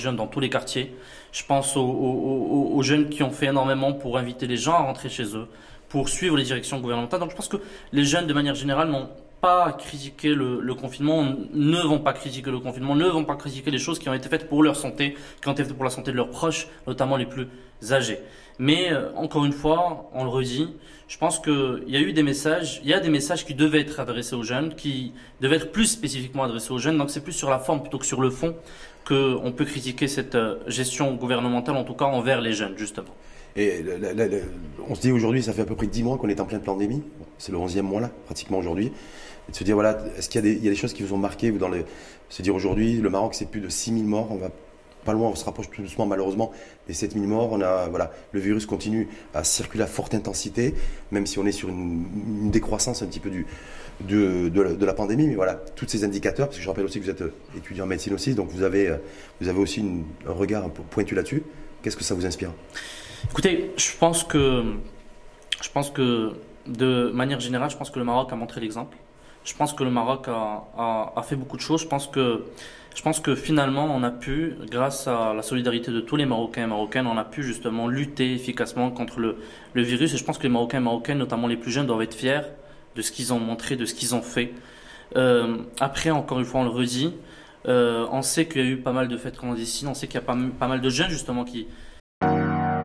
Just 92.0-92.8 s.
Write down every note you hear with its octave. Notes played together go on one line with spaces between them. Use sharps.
F#2 D#3 A#3 F#5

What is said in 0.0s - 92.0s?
jeunes dans tous les quartiers. Je pense aux, aux, aux, jeunes qui ont fait énormément pour inviter les gens à rentrer chez eux, pour suivre les directions gouvernementales. Donc je pense que les jeunes, de manière générale, n'ont pas critiquer le, confinement, ne vont pas critiquer le confinement, ne vont pas critiquer les choses qui ont été faites pour leur santé, qui ont été faites pour la santé de leurs proches, notamment les plus âgés. Mais euh, encore une fois, on le redit, je pense qu'il y a eu des messages, il y a des messages qui devaient être adressés aux jeunes, qui devaient être plus spécifiquement adressés aux jeunes. Donc c'est plus sur la forme plutôt que sur le fond qu'on peut critiquer cette euh, gestion gouvernementale, en tout cas envers les jeunes, justement. Et on se dit aujourd'hui, ça fait à peu près 10 mois qu'on est en pleine pandémie. C'est le 11e mois là, pratiquement aujourd'hui et de se dire, voilà, est-ce qu'il y, a des choses qui vous ont marqué dans les... Se dire aujourd'hui, le Maroc, c'est plus de 6000 morts, on va pas loin, on se rapproche tout doucement malheureusement des 7000 morts. On a, voilà, le virus continue à circuler à forte intensité, même si on est sur une, décroissance un petit peu du, de, de, la, pandémie. Mais voilà, tous ces indicateurs, parce que je rappelle aussi que vous êtes euh, étudiant en médecine aussi, donc vous avez, euh, vous avez aussi un regard pointu là-dessus. Qu'est-ce que ça vous inspire? Écoutez, je pense que, je pense que de manière générale, je pense que le Maroc a montré l'exemple Je pense que le Maroc a, a, a, fait beaucoup de choses. Je pense que, je pense que finalement, on a pu, grâce à la solidarité de tous les Marocains et Marocaines, on a pu justement lutter efficacement contre le, le virus. Et je pense que les Marocains et Marocaines, notamment les plus jeunes, doivent être fiers de ce qu'ils ont montré, de ce qu'ils ont fait. Euh, après, encore une fois, on le redit, euh, on sait qu'il y a eu pas mal de fêtes clandestines, on sait qu'il y a pas, pas mal de jeunes justement qui,